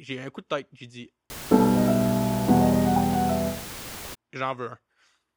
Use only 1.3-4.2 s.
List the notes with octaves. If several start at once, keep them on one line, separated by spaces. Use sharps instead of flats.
B1 B2 G3 A4
D#5
E5
E2 B2 G3 F#5
D#5
D#5
F#5
G5
F#5
E5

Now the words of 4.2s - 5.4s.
j'en veux un.